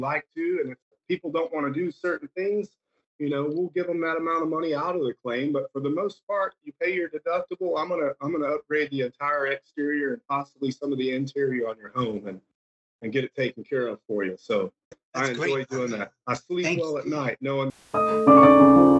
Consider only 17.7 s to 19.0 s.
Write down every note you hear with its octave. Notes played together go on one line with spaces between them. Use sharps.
A3 D#5 D#6
A3
C#3 D5 D6
C#6
C#3 D5 D6
C#3
F3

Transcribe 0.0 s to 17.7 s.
like to. And if people don't want to do certain things, you know, we'll give them that amount of money out of the claim. But for the most part, you pay your deductible. I'm gonna I'm gonna upgrade the entire exterior and possibly some of the interior on your home and and get it taken care of for you. So That's I enjoy great. doing that. I sleep Thank well you. at night knowing